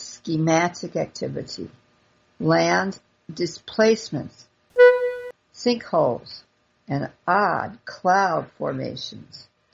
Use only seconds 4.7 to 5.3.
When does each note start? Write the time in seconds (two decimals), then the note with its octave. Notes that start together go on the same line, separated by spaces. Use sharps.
4.79 B4